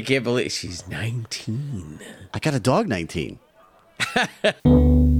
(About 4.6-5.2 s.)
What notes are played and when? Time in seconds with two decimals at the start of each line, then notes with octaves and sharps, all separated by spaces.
4.65 D2 D3 B3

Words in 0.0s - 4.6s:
can't believe she's 19. I got a dog 19.